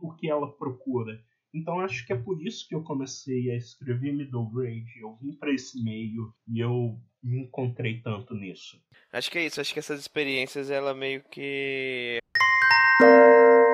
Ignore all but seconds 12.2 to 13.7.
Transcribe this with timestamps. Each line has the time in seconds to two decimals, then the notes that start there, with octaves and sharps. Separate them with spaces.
12.35 A#6
12.40 C6 C7
12.62 G6
12.71 A#5 A#6
13.00 C4 A#4 D5 F5